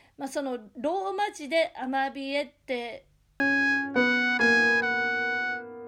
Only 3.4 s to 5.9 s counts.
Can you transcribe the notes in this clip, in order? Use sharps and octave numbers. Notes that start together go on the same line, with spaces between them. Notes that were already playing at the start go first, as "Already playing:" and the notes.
Already playing: C#4 G#5
B3 F#5
A#3 G#5
F#5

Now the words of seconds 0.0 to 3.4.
まあ、そのローマ字でアマビエって